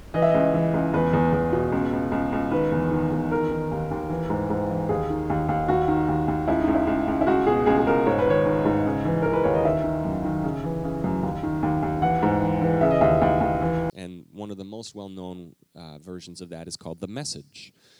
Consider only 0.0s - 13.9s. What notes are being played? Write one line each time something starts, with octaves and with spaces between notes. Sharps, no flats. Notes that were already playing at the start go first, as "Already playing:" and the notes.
E3 D#5
E5
C#2 D#5
E3
C#2
E2 B4
E2
E2
B2
C#2
C#2
C#2
C#2
D#3 B4
E2
D#3
E2
D#3 A#4
D#3
D#2
D#2
E3
G#2
G#2
E3
D#2 G#4
D#3
D#2
D#2
D#2 F#4
D#3
D#2
D#2
C#2 E4
D#4
C#2
E4
C#2
C#2
E4
C#2 F#4
B2 G#4
C#2 G#4
G#4
C#2 A#4
G#2 C#5
B4
D#3 C#5
D#3
G#2
C#3
E3
E3 A#4
B4
D#2 C#5
D#5
D#3 E5
D#3
F#2
D#3
C#3
E3
C#3
F#2
D#2
D#3
D#2
D#2
E3 F#5
G#2
E3
E3
C#3 E5
D#5
D#2 E5
D#2
D#2
E3